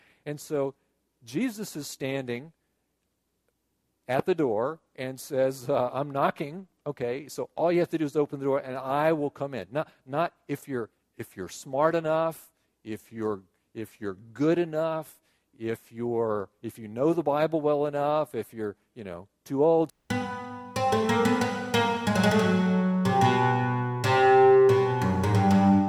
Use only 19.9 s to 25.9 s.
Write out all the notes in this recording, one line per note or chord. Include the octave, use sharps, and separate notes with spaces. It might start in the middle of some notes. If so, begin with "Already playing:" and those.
B3
C4
A3
A#3
B3
B3
A#3
G#3
F#3
G#3
A3
F#3
C3
B2
C3
B2
F#2
G#2
G2
G2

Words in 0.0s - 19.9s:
And so Jesus is standing at the door and says, uh, I'm knocking. Okay, so all you have to do is open the door and I will come in. Not, not if you're if you're smart enough, if you're if you're good enough, if you're if you know the Bible well enough, if you're you know too old,